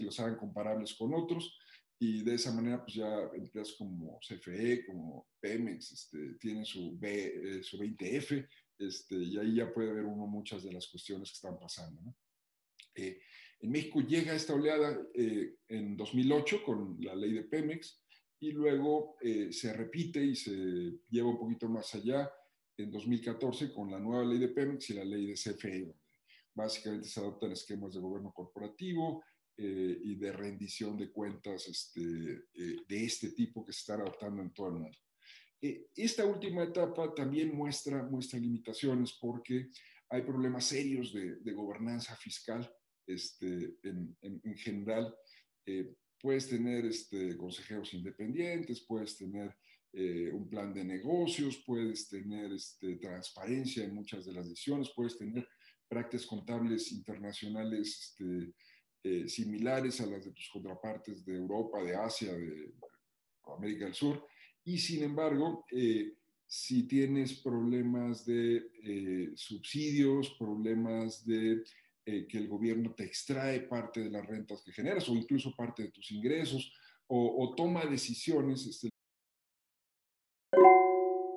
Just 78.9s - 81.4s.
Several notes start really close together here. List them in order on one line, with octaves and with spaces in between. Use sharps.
C#5 F#4 F4 F#5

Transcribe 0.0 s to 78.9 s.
los hagan comparables con otros y de esa manera pues ya empresas como CFE, como Pemex, este, tienen su, B, eh, su 20F este, y ahí ya puede ver uno muchas de las cuestiones que están pasando. ¿no? Eh, en México llega esta oleada en 2008 con la ley de Pemex y luego se repite y se lleva un poquito más allá en 2014 con la nueva ley de Pemex y la ley de CFE, donde básicamente se adoptan esquemas de gobierno corporativo eh, y de rendición de cuentas este, eh, de este tipo que se están adoptando en todo el mundo. Eh, esta última etapa también muestra, muestra limitaciones porque hay problemas serios de, de gobernanza fiscal este, en, en, en, general. puedes tener este, consejeros independientes, puedes tener eh, un plan de negocios, puedes tener este, transparencia en muchas de las decisiones, puedes tener prácticas contables internacionales este, eh, similares a las de tus contrapartes de Europa, de Asia, de América del Sur. Y sin embargo, eh, si tienes problemas de subsidios, problemas de que el gobierno te extrae parte de las rentas que generas o incluso parte de tus ingresos, o, toma decisiones este,